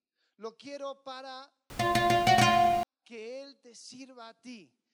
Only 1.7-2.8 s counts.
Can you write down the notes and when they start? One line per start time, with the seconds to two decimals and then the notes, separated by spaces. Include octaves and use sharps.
1.79 F4
1.95 F4
2.10 F4
2.27 F#4
2.38 F#4
2.41 F4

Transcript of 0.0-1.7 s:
Lo quiero para